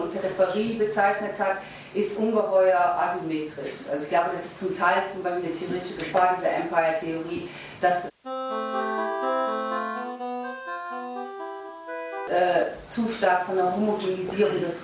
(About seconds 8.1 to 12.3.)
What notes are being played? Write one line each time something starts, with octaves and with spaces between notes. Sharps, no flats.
C4
A3
G4
E4
C4
A3
F4
B3
B3
C5
F4
B3
G4
E4
E4
B4
G4